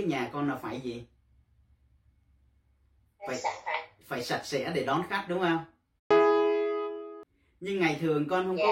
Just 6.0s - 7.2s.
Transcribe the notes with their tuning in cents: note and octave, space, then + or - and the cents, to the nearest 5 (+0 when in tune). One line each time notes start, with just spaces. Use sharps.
E4 +10 G#4 +0